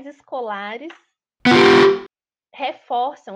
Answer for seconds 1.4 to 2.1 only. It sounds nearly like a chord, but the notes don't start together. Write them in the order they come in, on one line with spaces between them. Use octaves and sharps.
B3 F4 G4